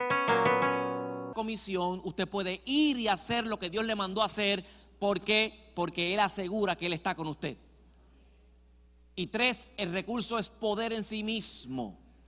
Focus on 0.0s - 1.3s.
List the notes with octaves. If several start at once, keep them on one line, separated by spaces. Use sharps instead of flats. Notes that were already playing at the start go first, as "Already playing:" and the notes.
Already playing: B3
C#4
A#2 F#3 A#3
B3
C#4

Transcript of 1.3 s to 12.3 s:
comisión, usted puede ir y hacer lo que Dios le mandó a hacer ¿Por qué? Porque Él asegura que Él está con usted. Y tres, el recurso es poder en sí mismo.